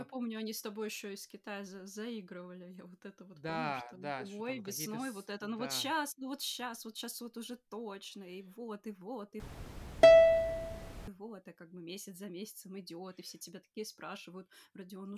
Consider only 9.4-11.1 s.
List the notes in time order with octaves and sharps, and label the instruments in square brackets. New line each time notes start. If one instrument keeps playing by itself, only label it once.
[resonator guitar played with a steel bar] E5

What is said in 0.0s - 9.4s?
Я помню, они с тобой еще из Китая за заигрывали. Я вот это вот да, помню, что да, ой, что весной вот это, ну да. вот сейчас, ну вот сейчас, вот сейчас вот уже точно, и вот, и вот, и